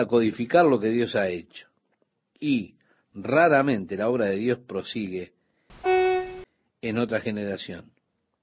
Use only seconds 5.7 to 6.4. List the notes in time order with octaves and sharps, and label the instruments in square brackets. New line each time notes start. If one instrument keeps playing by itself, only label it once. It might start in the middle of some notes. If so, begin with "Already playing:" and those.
[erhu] F#4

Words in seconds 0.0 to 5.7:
a codificar lo que Dios ha hecho. Y raramente la obra de Dios prosigue